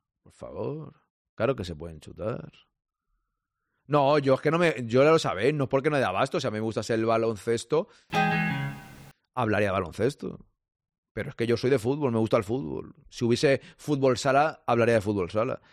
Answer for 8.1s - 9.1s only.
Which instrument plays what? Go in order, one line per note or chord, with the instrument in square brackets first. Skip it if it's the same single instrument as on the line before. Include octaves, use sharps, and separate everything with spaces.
[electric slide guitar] E3 G#3 [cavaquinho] G#4 D#5 G5
[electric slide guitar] E3 G#3
C#3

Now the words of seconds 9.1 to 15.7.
hablaría de baloncesto. Pero es que yo soy de fútbol, me gusta el fútbol. Si hubiese fútbol sala, hablaría de fútbol sala.